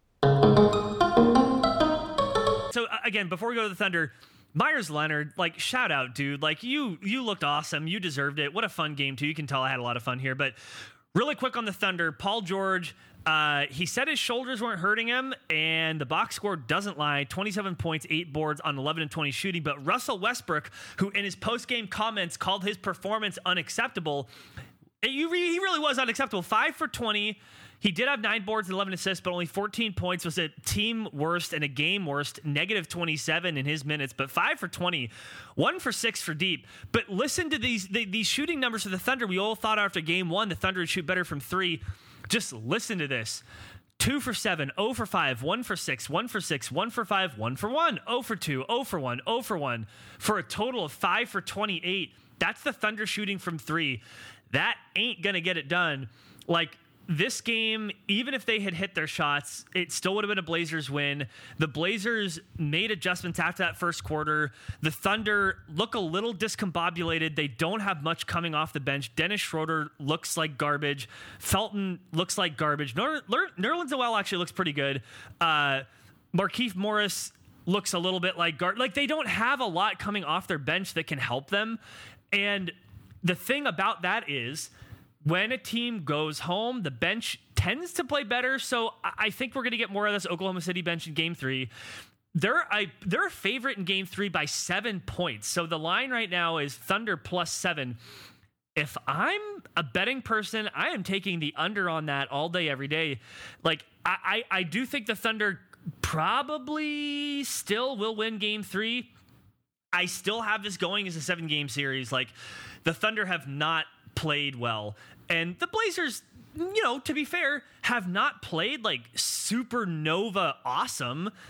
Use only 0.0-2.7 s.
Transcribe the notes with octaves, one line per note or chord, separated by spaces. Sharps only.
C#3
G#2
G#3
D#6
F4
D#2
C4
E5
D#4
C#5
A4
C#5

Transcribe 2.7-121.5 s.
So, again, before we go to the Thunder, Meyers Leonard, like shout out, dude. Like you you looked awesome. You deserved it. What a fun game too. You can tell I had a lot of fun here. But really quick on the Thunder, Paul George, uh, he said his shoulders weren't hurting him, and the box score doesn't lie 27 points, eight boards on 11 and 20 shooting. But Russell Westbrook, who in his post game comments called his performance unacceptable, he really was unacceptable. Five for 20. He did have nine boards and 11 assists, but only 14 points was a team worst and a game worst, negative 27 in his minutes, but five for 20, one for six for deep. But listen to these these shooting numbers for the Thunder. We all thought after game one the Thunder would shoot better from three. Just listen to this. Two for seven, 0 for five, one for six, one for six, one for five, one for one, 0 for two, 0 for one, 0 for one, for a total of five for 28. That's the Thunder shooting from three. That ain't gonna get it done. Like this game, even if they had hit their shots, it still would have been a Blazers win. The Blazers made adjustments after that first quarter. The Thunder look a little discombobulated. They don't have much coming off the bench. Dennis Schroeder looks like garbage. Felton looks like garbage. Ner- Nerlens Noel actually looks pretty good. Uh, Markieff Morris looks a little bit like guard. Like they don't have a lot coming off their bench that can help them. And the thing about that is when a team goes home, the bench tends to play better. So I think we're going to get more of this Oklahoma City bench in game three. They're they're a favorite in game three by seven points. So the line right now is Thunder plus seven. If I'm a betting person, I am taking the under on that all day, every day. Like I, I, I do think the Thunder probably still will win game three. I still have this going as a seven game series. Like the Thunder have not played well. And the Blazers, you know, to be fair, have not played like supernova awesome.